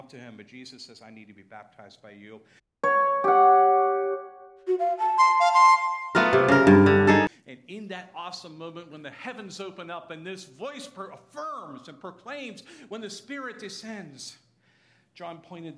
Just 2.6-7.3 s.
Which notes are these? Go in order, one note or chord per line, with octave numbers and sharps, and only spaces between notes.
C#5
G4 F#5
F#4
F5
A5
C6
F5
C6
A3 B3 F4 A#4
C3
C#3 A#4
G2
D3
D#4 G#4 A4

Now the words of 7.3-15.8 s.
And in that awesome moment when the heavens open up and this voice affirms and proclaims, when the Spirit descends, John pointed